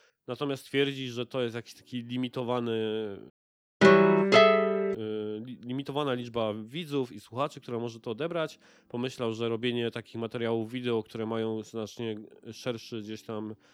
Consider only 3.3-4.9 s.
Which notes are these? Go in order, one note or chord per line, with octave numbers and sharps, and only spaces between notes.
E3 F#3 G3
G#4 A4 E5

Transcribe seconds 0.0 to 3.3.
Natomiast twierdzi, że to jest jakiś taki limitowany,